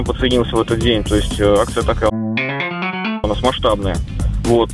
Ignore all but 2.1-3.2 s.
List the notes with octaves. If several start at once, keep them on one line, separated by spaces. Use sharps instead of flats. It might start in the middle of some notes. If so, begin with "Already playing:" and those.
Already playing: A2
C3
C#3
F3
F3
F#3
F#3
A3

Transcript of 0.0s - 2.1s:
подсоединился в этот день. То есть э, акция такая